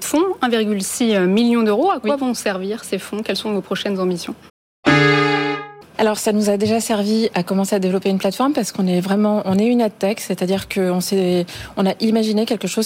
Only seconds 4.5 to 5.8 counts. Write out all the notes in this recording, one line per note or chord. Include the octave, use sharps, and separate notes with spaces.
D3 G#4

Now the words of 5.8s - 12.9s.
Alors ça nous a déjà servi à commencer à développer une plateforme parce qu'on est vraiment on est une ad tech, c'est-à-dire qu'on s'est on a imaginé quelque chose